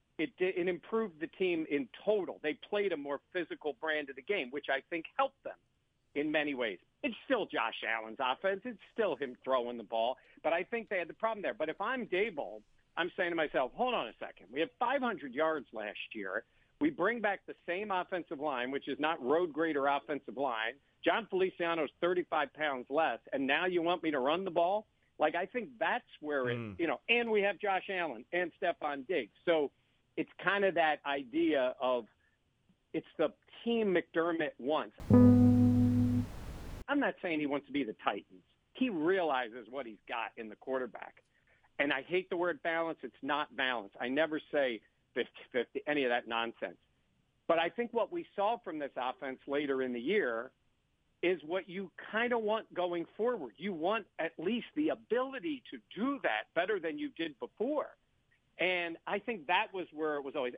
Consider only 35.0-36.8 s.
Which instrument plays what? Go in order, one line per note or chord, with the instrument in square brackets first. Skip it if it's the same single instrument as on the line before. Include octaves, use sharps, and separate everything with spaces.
[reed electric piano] G#2 B3